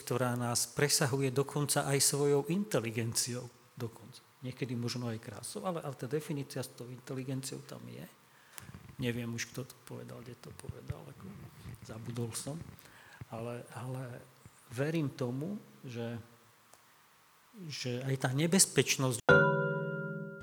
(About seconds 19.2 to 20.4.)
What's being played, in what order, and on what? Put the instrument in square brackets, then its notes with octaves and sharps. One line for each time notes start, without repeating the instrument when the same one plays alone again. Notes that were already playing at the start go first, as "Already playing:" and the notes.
[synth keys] D3 E3 G#3 [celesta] G4 C#5 [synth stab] B4 [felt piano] F6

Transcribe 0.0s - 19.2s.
ktorá nás presahuje dokonca aj svojou inteligenciou. Dokonca. Niekedy možno aj krásou, ale, ale tá definícia s tou inteligenciou tam je. Neviem už, kto to povedal, kde to povedal, ako zabudol som. Ale, ale verím tomu, že, že aj tá nebezpečnosť